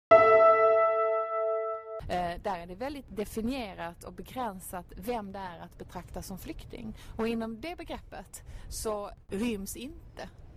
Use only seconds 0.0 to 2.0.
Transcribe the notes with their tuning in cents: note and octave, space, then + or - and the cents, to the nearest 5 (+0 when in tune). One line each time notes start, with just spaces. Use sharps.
A4 +10 E5 +0